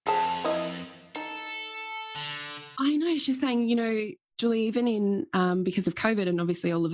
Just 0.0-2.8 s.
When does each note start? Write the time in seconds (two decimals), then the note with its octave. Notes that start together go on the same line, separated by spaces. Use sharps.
0.07 F2 G#4 C5 A5
0.44 A#3 E4 D#5
1.16 D#4 A4
2.15 D3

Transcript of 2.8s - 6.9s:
I know. She's saying, you know, Julie, even in um, because of COVID and obviously all of